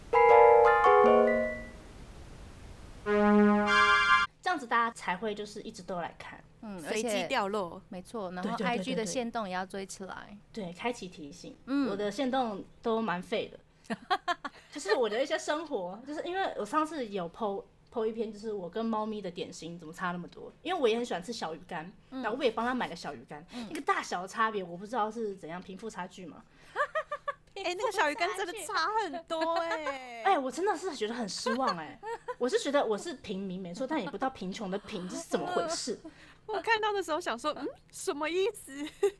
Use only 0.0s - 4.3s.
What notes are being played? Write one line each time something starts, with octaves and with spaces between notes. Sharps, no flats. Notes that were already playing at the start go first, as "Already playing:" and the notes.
A#4 B4 G#5 B5 C7
A#4 B4 D5 F5 G#5 A5
G#5 C6 D#6 F6 A6
G#4 B4 F#5 C#6
A#3 C5 D#5
B6
G#3
C6 D6 F6 G6 G#6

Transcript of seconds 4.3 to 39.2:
这样子大家才会就是一直都来看。嗯，而随机掉落？没错，然后对对对 IG 的线动也要追起来。对，开启提醒。嗯我的线动都蛮废的，就是我的一些生活，就是因为我上次有 PO PO 一篇，就是我跟猫咪的点心怎么差那么多，因为我也很喜欢吃小鱼干，然后我也帮他买了小鱼干，一个大小的差别，我不知道是怎样贫富差距嘛。哎、那个小鱼干真的差很多 哎、哎、我真的是觉得很失望哎、我是觉得我是平民没错，但也不到贫穷的贫，这是怎么回事？我看到的时候想说，嗯，什么意思？